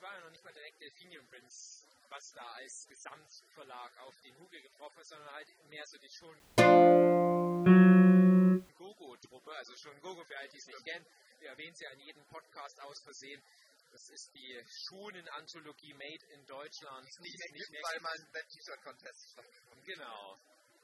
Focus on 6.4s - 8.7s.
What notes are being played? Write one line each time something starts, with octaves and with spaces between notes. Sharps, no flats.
F3 D4 F4
F#3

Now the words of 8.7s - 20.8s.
Gogo-Truppe. Also Schon Gogo, für alle, die es nicht kennen, wir erwähnen es ja in jedem Podcast aus Versehen. Das ist die Schonen-Anthologie Made in Deutschland. nicht mehr gibt, weil mein Web-T-Shirt-Contest stattgefunden Genau.